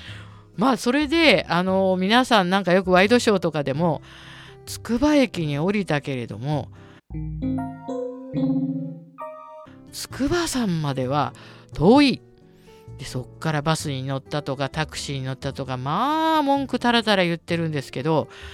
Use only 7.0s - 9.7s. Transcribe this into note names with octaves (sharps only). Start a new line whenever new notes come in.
A#1 D#3
G2 D#3 C4
F5 A#5
C4 B4 C5
D3 E3 C4 C#4
D#5 A#5 D6 D#6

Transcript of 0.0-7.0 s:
まあそれであの皆さんなんかよくワイドショーとかでもつくば駅に降りたけれども